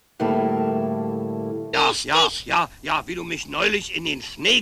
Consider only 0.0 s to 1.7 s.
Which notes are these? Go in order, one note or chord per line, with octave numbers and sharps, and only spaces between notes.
D2 A2 G3 A#3 E4 A4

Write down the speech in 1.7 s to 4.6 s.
Ja, ich ja, dich... ja, ja, wie du mich neulich in den Schnee